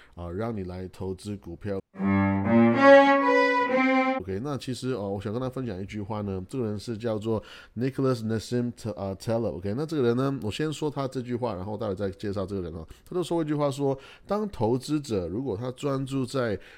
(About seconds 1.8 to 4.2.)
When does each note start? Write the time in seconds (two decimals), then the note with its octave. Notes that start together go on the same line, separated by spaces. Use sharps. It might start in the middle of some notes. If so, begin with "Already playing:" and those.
1.98 G2
2.46 A#2
2.76 C#4
3.23 B4
3.70 C4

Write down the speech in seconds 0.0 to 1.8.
啊，让你来投资股票。